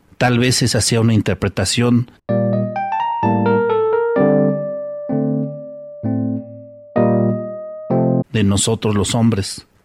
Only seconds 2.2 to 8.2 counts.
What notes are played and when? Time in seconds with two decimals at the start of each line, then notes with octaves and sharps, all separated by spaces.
2.29 A#2 G3 A#3 D5
2.53 D#5
2.76 G5
2.92 A5
3.00 A#5
3.23 A2 G3 A#3 A5
3.46 A#4
3.70 A4
3.93 A#4
4.16 D3 G3 C4 D5
5.09 D3 A3 C4
6.03 A2 A3 C4
6.96 A#2 G3 A#3 D#5
7.90 C3 F3 A3 C4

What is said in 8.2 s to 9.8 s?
de nosotros los hombres,